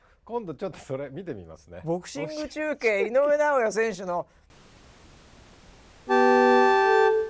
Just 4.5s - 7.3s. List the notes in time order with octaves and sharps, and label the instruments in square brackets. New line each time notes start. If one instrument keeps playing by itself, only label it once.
[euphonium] B3 [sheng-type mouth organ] G4 A5
[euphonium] A4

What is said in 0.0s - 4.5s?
今度ちょっとそれ見てみますね。ボクシング中継 井上尚弥選手の